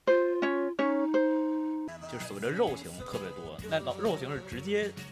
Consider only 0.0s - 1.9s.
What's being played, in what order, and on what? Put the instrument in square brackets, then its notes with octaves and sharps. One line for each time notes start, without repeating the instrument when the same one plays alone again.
[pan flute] F4 [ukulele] C5
[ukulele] C#4 C#5
[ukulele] C#4 C#5 [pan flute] D#4
[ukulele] C5